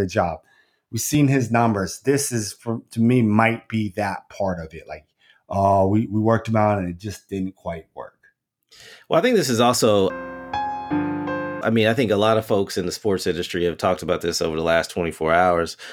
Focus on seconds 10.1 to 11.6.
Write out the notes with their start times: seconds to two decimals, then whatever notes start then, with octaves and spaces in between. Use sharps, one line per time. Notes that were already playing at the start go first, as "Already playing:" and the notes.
Already playing: C2 C3 F3 C5
10.53 G#5
10.91 G2 D3 F3
11.27 C5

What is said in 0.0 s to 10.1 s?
the job. We've seen his numbers. This is for to me might be that part of it. Like, oh, we, we worked him out and it just didn't quite work. Well, I think this is also,